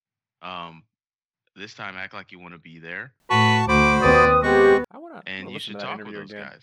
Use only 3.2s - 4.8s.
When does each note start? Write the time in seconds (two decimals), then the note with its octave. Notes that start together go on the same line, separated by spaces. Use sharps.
3.30 A2 F#4 B4 A5 C#6
3.69 D2 F#4 C5 B5 D6
4.03 D#2 C4 B4 D5 D#6
4.43 G#3 B3 C4 F#4 G4 C#6